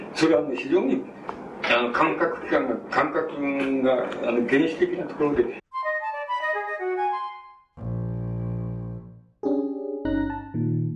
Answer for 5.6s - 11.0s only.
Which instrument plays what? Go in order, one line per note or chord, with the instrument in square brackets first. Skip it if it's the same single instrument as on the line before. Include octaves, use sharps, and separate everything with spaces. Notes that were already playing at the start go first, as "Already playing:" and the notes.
[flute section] C6
D#5
A5
D5
B5
D#5
G#4
D#5
F#4
G#5
C6
[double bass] A#1
[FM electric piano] C#4 D4 G4 G#4
G1 C#4 D#4 A#5 F#6 A#6
A5
A#2 D#3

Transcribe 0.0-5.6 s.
それはね非常に、あの、感覚器官が、感覚が、あの、原始的なところで